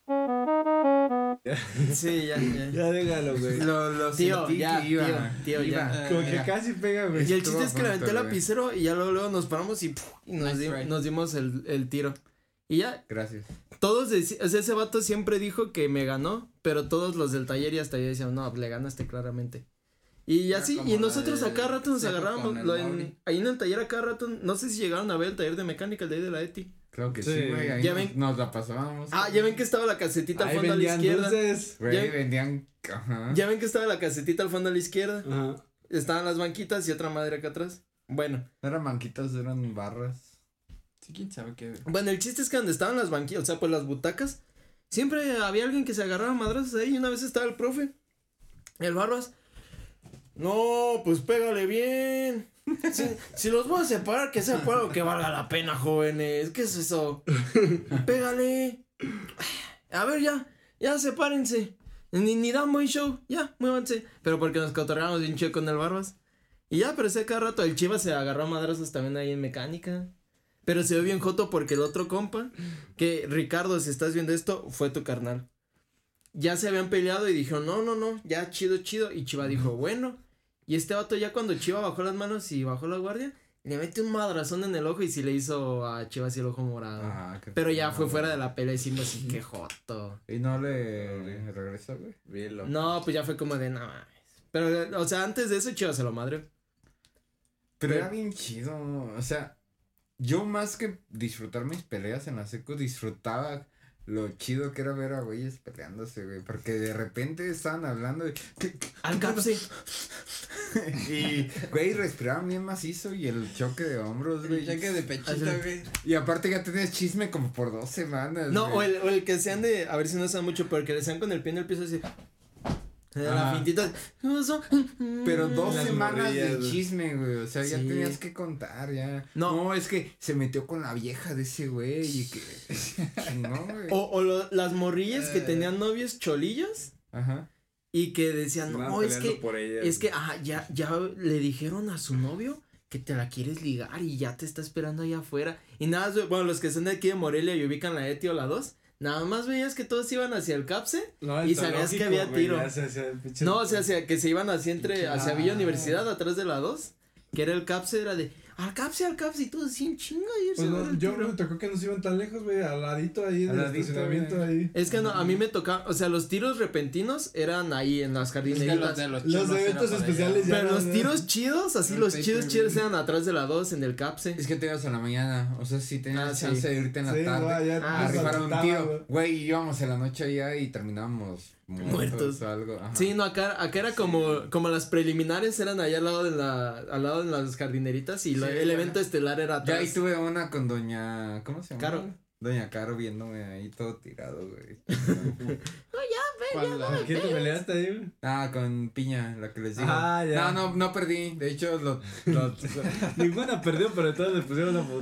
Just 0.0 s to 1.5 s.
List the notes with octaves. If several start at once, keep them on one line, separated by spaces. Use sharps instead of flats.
C#4
B3
D#4
D#4
C#4
B3